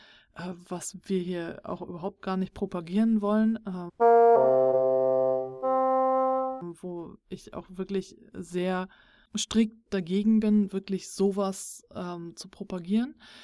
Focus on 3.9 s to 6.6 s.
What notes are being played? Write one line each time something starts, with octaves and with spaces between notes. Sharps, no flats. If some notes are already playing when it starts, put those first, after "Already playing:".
A#3
C3
C3
C4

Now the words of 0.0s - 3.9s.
äh, was wir hier auch überhaupt gar nicht propagieren wollen äh,